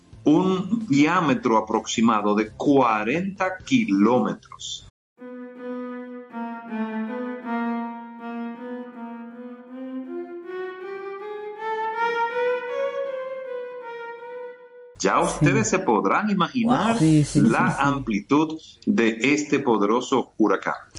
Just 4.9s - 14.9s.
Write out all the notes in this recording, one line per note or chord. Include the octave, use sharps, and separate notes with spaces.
B3
B3
A#3
A3
B3
A#3
A#3
B3
A#3
B3
C4
F4
F#4
G4
G#4
A4
A#4
B4
C#5
C5
B4
A#4
B4